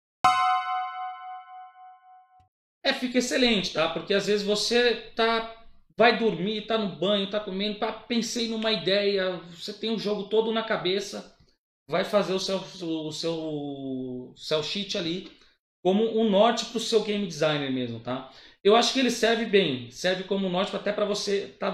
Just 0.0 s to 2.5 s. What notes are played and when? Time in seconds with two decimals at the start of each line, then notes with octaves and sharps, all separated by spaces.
0.24 F#5 C6 D#6 E6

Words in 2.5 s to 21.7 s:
É, fica excelente, tá? Porque às vezes você tá vai dormir, tá no banho, tá comendo, pá, pensei numa ideia, você tem o jogo todo na cabeça, vai fazer o seu, o seu cell sheet ali como um norte para o seu game designer mesmo, tá? Eu acho que ele serve bem, serve como um norte até para você estar tá